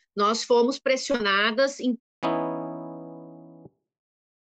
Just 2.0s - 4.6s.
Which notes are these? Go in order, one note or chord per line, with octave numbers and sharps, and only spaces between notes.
E3 B3 C#4 D#4 E4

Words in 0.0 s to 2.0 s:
Nós fomos pressionadas,